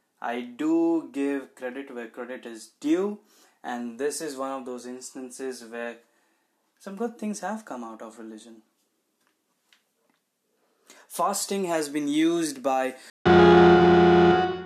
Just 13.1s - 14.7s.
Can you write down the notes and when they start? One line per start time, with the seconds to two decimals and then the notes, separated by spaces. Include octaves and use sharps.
13.26 F2 F3 G#3 F#4
13.39 G#4
13.52 F#4
13.79 F2 F3 G#3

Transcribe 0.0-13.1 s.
I do give credit where credit is due, and this is one of those instances where some good things have come out of religion. Fasting has been used by